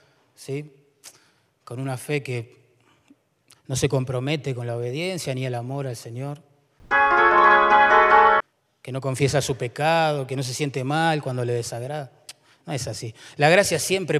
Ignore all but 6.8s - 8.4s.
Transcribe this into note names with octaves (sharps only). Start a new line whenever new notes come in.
C#4 G#4 B4
F4
A4 C#5
G#3
C#5
G#4 B4
C#4
C#4 G#4 B4
G#3 F#4 A4
C#4 F#4 A4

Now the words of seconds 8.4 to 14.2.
que no confiesa su pecado, que no se siente mal cuando le desagrada. No es así. La gracia siempre